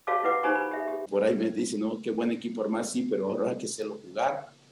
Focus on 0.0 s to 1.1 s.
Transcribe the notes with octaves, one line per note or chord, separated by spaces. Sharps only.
F#4 G4 C#5 F5 A5 D6
E4 F4 B4 F#5 D6
D#4 G4 C5 G#5 A#5 C#6
B5
G4 E5
G4